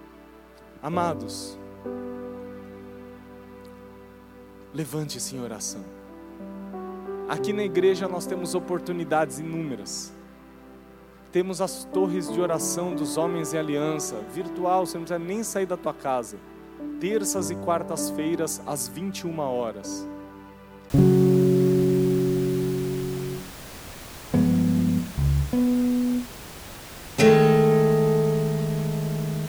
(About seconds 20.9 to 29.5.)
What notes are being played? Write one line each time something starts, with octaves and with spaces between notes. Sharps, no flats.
C#3 F#3
G2 F3 G#3 B3
C#2
B3
D#3 G#3 A3 A4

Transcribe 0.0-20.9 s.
Amados, levante-se em oração. Aqui na igreja nós temos oportunidades inúmeras. Temos as torres de oração dos homens em aliança, virtual, você não precisa nem sair da tua casa. Terças e quartas-feiras às 21 horas.